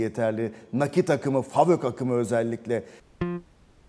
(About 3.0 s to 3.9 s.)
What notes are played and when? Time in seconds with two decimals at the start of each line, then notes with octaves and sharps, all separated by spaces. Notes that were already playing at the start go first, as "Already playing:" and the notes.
3.21 F3